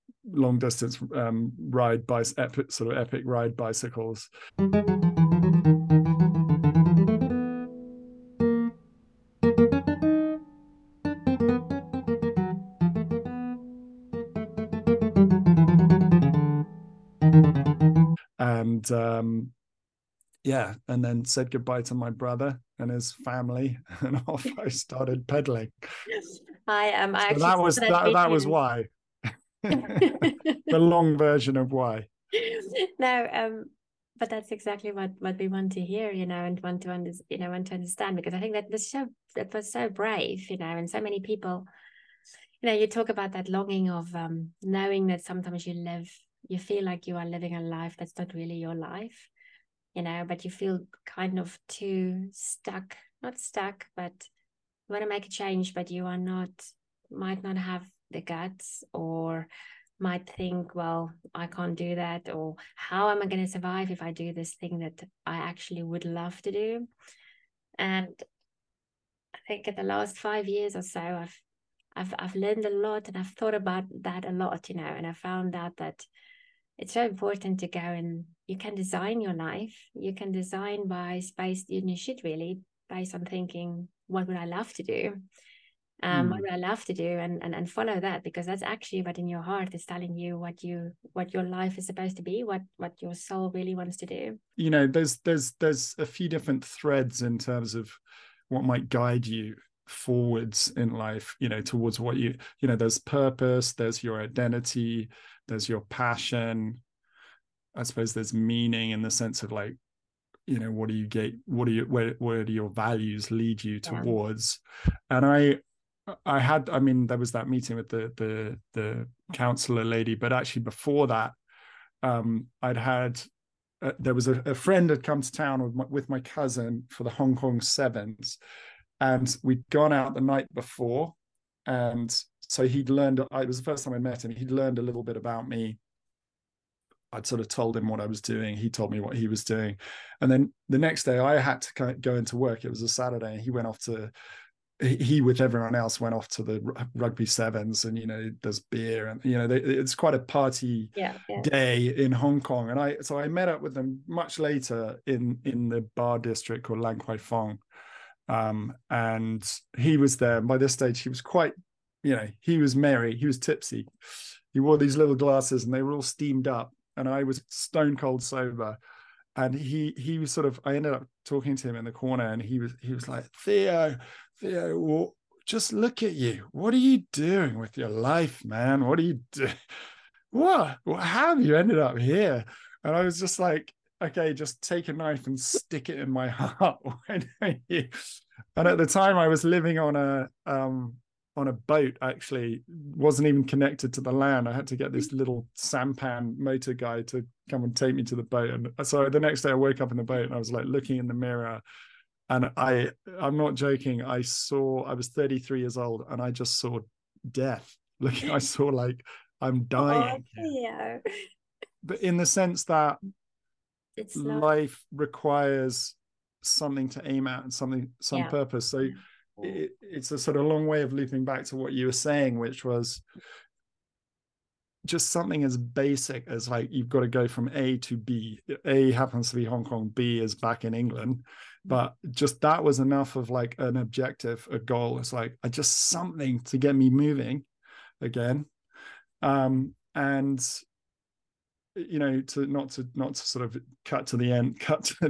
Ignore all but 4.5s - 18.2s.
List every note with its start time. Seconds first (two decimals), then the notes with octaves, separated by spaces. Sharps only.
4.59 G3
4.73 G#3
4.88 F#3
5.02 F3
5.17 E3
5.32 F3
5.43 F#3
5.53 F3
5.65 D#3
5.90 D#3
6.05 E3
6.20 F#3
6.34 E3
6.49 D3
6.64 D3
6.75 E3
6.86 F3
6.97 G3
7.07 A3
7.21 C4
7.30 B3
8.40 A#3
9.43 A#3
9.58 A#3
9.72 C#4
9.87 D4
10.02 D#4
11.05 D4
11.27 C4
11.40 A#3
11.48 B3
11.70 C#4
11.93 C4
12.07 A#3
12.22 A#3
12.36 F#3
12.81 F3
12.95 A3
13.11 A#3
13.25 B3
14.13 A#3
14.36 A3
14.57 A3
14.73 A3
14.87 A#3
15.01 A3
15.16 G3
15.30 F#3
15.46 F3
15.57 E3
15.68 F3
15.79 F#3
15.90 F#3
16.01 F#3
16.11 F3
16.22 C#3
16.34 D3
17.22 D#3
17.33 D#3
17.44 D3
17.55 C#3
17.66 D3
17.80 D#3
17.96 E3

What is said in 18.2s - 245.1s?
And um yeah and then said goodbye to my brother and his family. And off i started pedaling i um I so that was that, that was why. The long version of why. No um but that's exactly what what we want to hear you know and want to understand you know want to understand because i think that was so that was so brave you know and so many people you know you talk about that longing of um knowing that sometimes you live you feel like you are living a life that's not really your life you know but you feel kind of too stuck not stuck but you want to make a change but you are not might not have the guts or might think, well, I can't do that, or how am I going to survive if I do this thing that I actually would love to do? And I think in the last five years or so, I've I've I've learned a lot and I've thought about that a lot, you know, and I found out that it's so important to go and you can design your life. You can design by space, you should really based on thinking, what would I love to do? um, mm. what would I love to do and, and and follow that because that's actually what in your heart is telling you what you what your life is supposed to be what what your soul really wants to do you know there's there's there's a few different threads in terms of what might guide you forwards in life you know towards what you you know there's purpose there's your identity there's your passion. I suppose there's meaning in the sense of like you know what do you get what do you where, where do your values lead you towards? And i I had, I mean, there was that meeting with the the the counselor lady, but actually before that, um, I'd had uh, there was a, a, friend had come to town with my, with my cousin for the Hong Kong Sevens, and we'd gone out the night before, and so he'd learned. It was the first time I met him. He'd learned a little bit about me. I'd sort of told him what I was doing. He told me what he was doing, and then the next day I had to go into work. It was a Saturday, and he went off to he with everyone else went off to the rugby sevens and you know there's beer and you know they, it's quite a party yeah, yeah. day in hong kong and i so i met up with them much later in in the bar district called lan kwai fong um, and he was there by this stage he was quite you know he was merry he was tipsy he wore these little glasses and they were all steamed up and i was stone cold sober and he he was sort of I ended up talking to him in the corner, and he was he was like Theo, Theo, well, just look at you. What are you doing with your life, man? What are you doing? What? How have you ended up here? And I was just like, okay, just take a knife and stick it in my heart. and at the time, I was living on a um, on a boat. Actually, wasn't even connected to the land. I had to get this little sampan motor guy to come and take me to the boat. And so the next day, I woke up in the boat and I was like looking in the mirror and I I'm not joking. I saw I was 33 years old and I just saw death. Looking, I saw like I'm dying. Oh, yeah. But in the sense that it's life requires something to aim at and something some yeah. purpose. So it, it's a sort of long way of looping back to what you were saying, which was just something as basic as like you've got to go from A to B. A happens to be Hong Kong, B is back in England. But just that was enough of like an objective, a goal. It's like I just something to get me moving again. Um, and you know, to not to not to sort of cut to the end, cut to